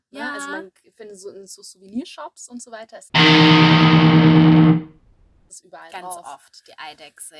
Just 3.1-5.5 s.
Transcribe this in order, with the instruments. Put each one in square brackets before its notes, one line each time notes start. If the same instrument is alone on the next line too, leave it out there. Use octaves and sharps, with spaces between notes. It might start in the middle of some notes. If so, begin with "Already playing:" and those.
[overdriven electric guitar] E2 D#3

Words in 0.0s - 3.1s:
Ne? Ja. Also man findet so in so Souvenirshops und so weiter ist